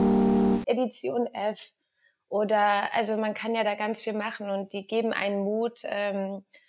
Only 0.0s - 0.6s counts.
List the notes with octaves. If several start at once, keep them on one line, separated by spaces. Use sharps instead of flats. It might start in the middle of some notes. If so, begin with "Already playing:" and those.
Already playing: G3 A#3 D4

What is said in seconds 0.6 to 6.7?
Edition F oder also man kann ja da ganz viel machen und die geben einen Mut ähm,